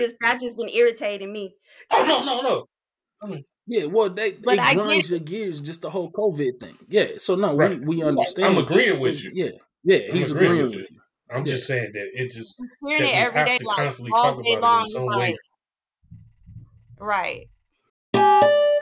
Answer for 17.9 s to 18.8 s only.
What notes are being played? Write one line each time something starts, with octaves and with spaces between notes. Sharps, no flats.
G4 G#5
D5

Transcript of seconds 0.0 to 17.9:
just that just been irritating me. Oh no, no, no. Yeah, well, they But it I get grinds your gears just the whole COVID thing. Yeah, so no, Right. we we understand. I'm agreeing with you. Yeah, yeah, I'm he's agreeing agreeing with with you. I'm Yeah. just saying that it just hearing it we every have to like constantly all talk day about it long. in It's like right.